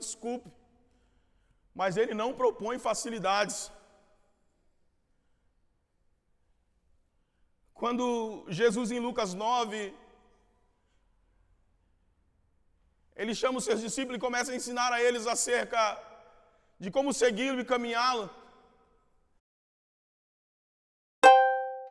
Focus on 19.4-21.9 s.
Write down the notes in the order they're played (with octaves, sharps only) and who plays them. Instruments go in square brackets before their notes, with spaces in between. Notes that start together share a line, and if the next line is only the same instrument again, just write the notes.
[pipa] C5 G5